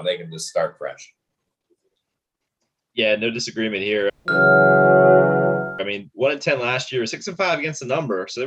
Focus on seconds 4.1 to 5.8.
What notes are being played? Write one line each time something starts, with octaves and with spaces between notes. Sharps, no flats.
C#3 E3 F#3 F6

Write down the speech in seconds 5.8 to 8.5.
I mean, one and ten last year, six and five against the number, so they